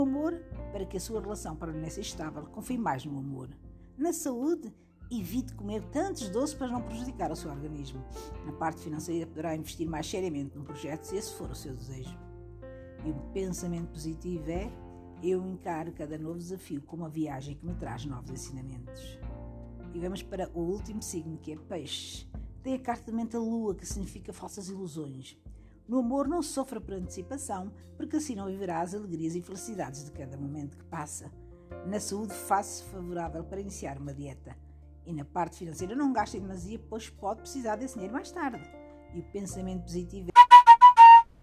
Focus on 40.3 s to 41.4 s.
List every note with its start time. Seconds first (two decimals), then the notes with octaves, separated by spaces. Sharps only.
40.36 B5
40.51 B5
40.66 A#5
40.81 B5
40.97 A#5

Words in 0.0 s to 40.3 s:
amor, para que a sua relação permaneça estável, confie mais no amor. Na saúde, evite comer tantos doces para não prejudicar o seu organismo. Na parte financeira, poderá investir mais seriamente num projeto, se esse for o seu desejo. E o pensamento positivo é: eu encaro cada novo desafio como uma viagem que me traz novos ensinamentos. E vamos para o último signo, que é Peixe. Tem a carta da mente lua, que significa falsas ilusões. No amor não sofra por antecipação, porque assim não viverá as alegrias e felicidades de cada momento que passa. Na saúde, faça-se favorável para iniciar uma dieta. E na parte financeira, não gaste em demasia, pois pode precisar desse dinheiro mais tarde. E o pensamento positivo